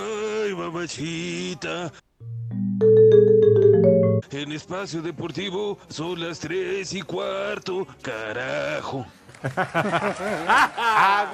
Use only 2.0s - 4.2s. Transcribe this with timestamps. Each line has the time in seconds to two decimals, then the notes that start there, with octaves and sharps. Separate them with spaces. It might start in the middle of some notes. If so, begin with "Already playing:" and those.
2.20 A#2
2.51 G3 B3
2.81 A#2 A4
2.97 A4
3.12 G3 B3 G#4
3.28 A4
3.42 A2 G#4
3.56 G4
3.62 G#4
3.73 F3 A3
3.84 C#5
4.04 A2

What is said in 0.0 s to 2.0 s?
Ay, mamachita,